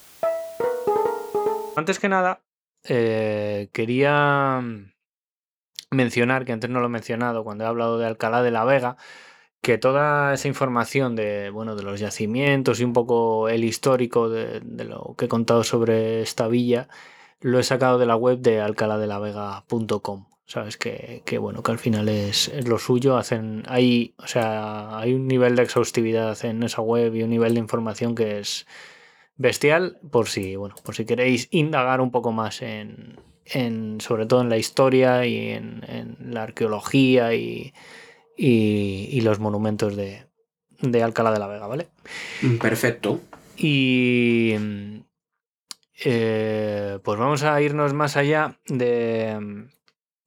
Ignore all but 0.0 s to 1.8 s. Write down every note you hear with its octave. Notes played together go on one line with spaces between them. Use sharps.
E5
A#4
B4
G#4
A4
A#4
G#4
A4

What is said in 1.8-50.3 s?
antes que nada, quería mencionar, que antes no lo he mencionado cuando he hablado de Alcalá de la Vega, que toda esa información de, bueno, de los yacimientos y un poco el histórico de, lo que he contado sobre esta villa, lo he sacado de la web de alcaladelavega.com. Sabes que, bueno, que al final es, lo suyo. Hacen, hay, o sea, hay un nivel de exhaustividad en esa web y un nivel de información que es bestial. Por si, bueno, por si queréis indagar un poco más en, en, sobre todo en la historia y en, la arqueología y, los monumentos de, Alcalá de la Vega, ¿vale? Mm, perfecto. Y eh, pues vamos a irnos más allá de,